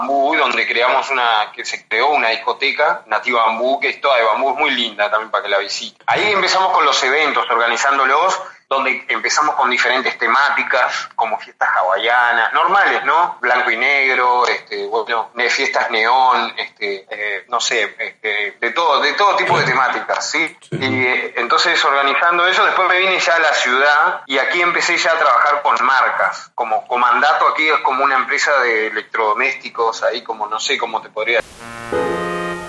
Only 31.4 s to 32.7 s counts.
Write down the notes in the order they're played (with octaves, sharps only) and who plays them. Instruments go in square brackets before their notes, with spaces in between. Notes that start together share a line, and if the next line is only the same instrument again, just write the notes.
[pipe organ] A#2
[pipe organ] F3 D#5 [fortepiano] G#4 A4 B4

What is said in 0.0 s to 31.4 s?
Bambú, donde creamos una, que se creó una discoteca, Nativa Bambú, que es toda de bambú, es muy linda también para que la visiten. Ahí empezamos con los eventos, organizándolos, donde empezamos con diferentes temáticas, como fiestas hawaianas, normales, ¿no? Blanco y negro, este, bueno, fiestas neón, este, eh, no sé, este, de todo, de todo tipo de temáticas, ¿sí? Sí. Y eh, entonces organizando eso, después me vine ya a la ciudad y aquí empecé ya a trabajar con marcas, como Comandato aquí es como una empresa de electrodomésticos, ahí como no sé cómo te podría